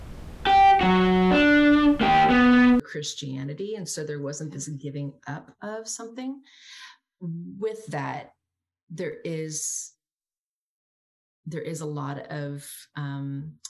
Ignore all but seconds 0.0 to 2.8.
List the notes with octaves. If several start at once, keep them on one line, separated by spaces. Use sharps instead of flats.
G4
F#3 F#4
D4
A#3 G4
B3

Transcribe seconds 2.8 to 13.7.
christianity. And so there wasn't this giving up of something. With that there is there is a lot of um,